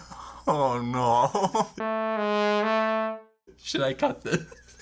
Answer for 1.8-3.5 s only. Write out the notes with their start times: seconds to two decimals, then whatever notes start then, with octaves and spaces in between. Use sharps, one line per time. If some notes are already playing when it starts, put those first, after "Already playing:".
Already playing: A3
2.17 G#3
2.63 A3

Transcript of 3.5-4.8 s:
Should I cut this?